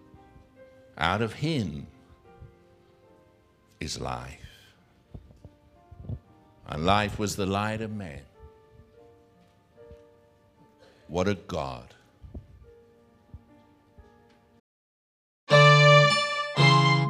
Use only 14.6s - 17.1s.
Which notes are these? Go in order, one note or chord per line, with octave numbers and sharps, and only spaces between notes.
D3 D5
A5
C#3 E3 C6